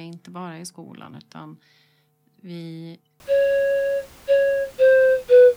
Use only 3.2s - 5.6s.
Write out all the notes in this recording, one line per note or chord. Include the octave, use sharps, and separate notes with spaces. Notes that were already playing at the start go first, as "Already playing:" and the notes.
C#5
C#5
C5
B4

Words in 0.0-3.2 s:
inte bara i skolan utan vi